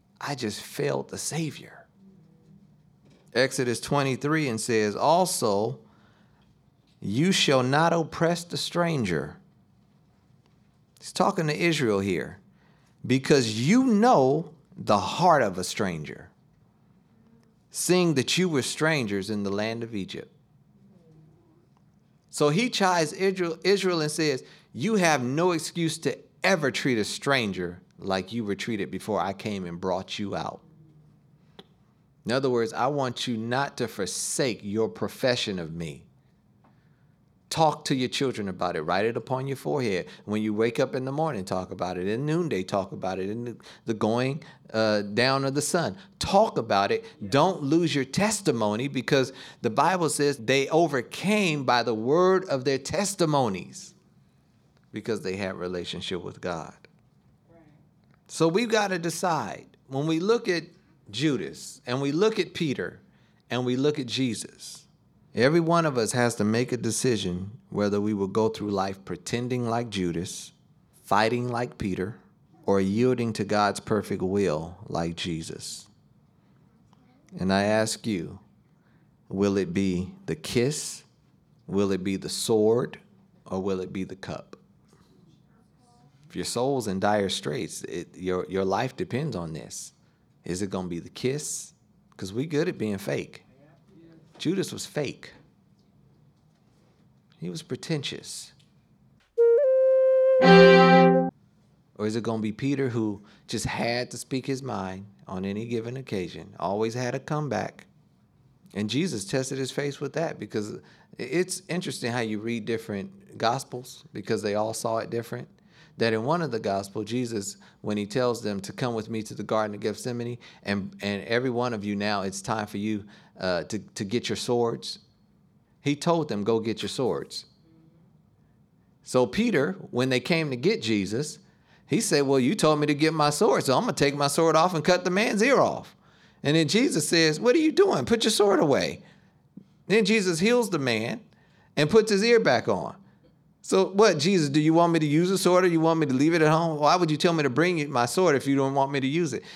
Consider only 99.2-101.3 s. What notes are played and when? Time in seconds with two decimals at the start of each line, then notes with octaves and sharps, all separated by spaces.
99.38 A#4
99.58 D5
99.64 C5
100.42 F3 C4 G4
101.13 C5